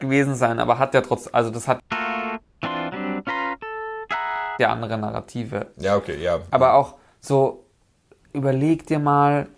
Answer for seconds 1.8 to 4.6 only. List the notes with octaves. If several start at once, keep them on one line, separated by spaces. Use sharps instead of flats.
A3 A#3 F4 F#4 A4
E3 C4 D4 F4 C6
F#3 G3 C4 D4
C#4 F4 B4 A#5 C6
A4
G#4 E5 F#5 A#5 B5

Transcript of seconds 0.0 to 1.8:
gewesen sein, aber hat ja trotz, also das hat